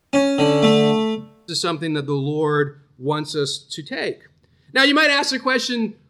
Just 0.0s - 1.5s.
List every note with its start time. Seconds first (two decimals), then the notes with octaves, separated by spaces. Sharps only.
0.13 C#4
0.38 D3
0.63 A3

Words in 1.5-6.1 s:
is something that the Lord wants us to take. Now, you might ask the question